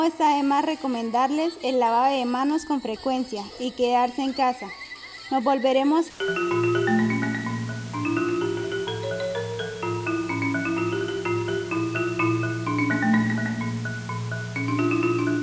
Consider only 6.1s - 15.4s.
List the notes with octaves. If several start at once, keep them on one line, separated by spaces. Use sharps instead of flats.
G4
F3
F4
A#2 F4
F4
F3 G4
A3
A#2 A#3
C#4
F3 A#3
A#3
A#2
F3
A2 D4
E4
F3 F4
F4
A2 G4
G4
F3
G4
A2 A4
C#5
F3
C#5
A2 A#4
F3 A4
A2 F4
F3 E4
A2 C#4
C#4
F3
E4
A2 F4
G4
F3
G4
A2 F4
F3 G4
A#2 E4
F3 F4
A#2 E4
F3
A#2 D4
C#4
F3 A#3
A3
A#2 A#3
A#3
F3
A#3
A#2
F3
A#2
F3
A#2 C#4
D4
F3 F4
E4
A#2 F4
D4
F3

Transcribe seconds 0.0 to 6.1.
está de más recomendarles el lavado de manos con frecuencia y quedarse en casa. Nos volveremos